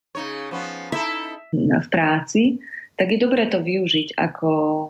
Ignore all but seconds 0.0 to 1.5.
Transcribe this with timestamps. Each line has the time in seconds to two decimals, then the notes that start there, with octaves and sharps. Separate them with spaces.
0.15 C#3 D#4 C#5
0.51 F3 B3 C#4
0.92 D#4 E4 A4 E5